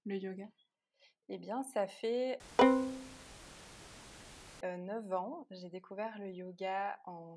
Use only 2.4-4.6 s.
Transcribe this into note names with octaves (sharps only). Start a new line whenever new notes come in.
C4 B4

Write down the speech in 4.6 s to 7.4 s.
9 euh, ans. J'ai découvert le yoga en